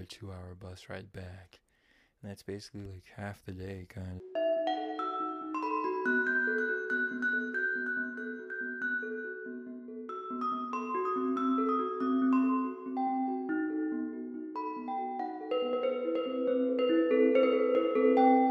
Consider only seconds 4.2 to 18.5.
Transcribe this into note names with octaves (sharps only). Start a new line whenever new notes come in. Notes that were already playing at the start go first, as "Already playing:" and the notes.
Already playing: F#4
D#4 E5
D#4
F#5
A4
F#4 E6
D#4
D#4
C6
A4 B5
F#4 B5
B3 F#6
B3 G6
A4
F#6
F#4
B3 F#6
B3
F#6
A4
F#4 G6
B3
F#6
B3
A4 F#6
F#4
G6
B3
B3 F#6
A4
F#4
B3
B3
A4
F#4 E6
B3
D#6
B3
A4 C6
F#4
D#6
C4
C4 E6
A4
D#6
F#4
C4 D#6
C4
C6
A4
F#4
C4
G5
C4
F#4
D#4
A4
B3
F#4
D#4
A4 B5
B3
G5
F#4
D#4 F#5
A4
B4
B3
B4
A4 C5
E4
B4
C4
C4 C5
A4
B4
E4
C4 A4
C4 C5
B4
A4
E4 B4
C4 A4
C4 G5